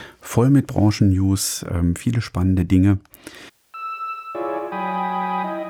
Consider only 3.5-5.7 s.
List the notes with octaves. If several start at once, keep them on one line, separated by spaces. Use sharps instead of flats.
E6
E4 F4 G#4 C#5 D5
F#3 G5 G#5 B5 D#6
E4 D#5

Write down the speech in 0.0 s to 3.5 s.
voll mit Branchen-News, ähm, viele spannende Dinge.